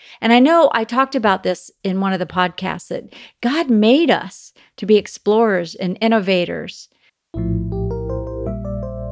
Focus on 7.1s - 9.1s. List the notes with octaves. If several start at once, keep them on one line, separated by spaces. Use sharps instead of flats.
A#1 A2 F3 E4
G4
A#4
C5
C5
A#1 A#2 G3 E5
D5
C5